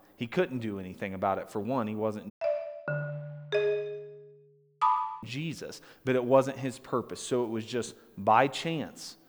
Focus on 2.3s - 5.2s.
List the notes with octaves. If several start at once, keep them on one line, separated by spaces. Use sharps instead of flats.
D5 E5
D3
G#4 D#5
A5 B5 D6 D#6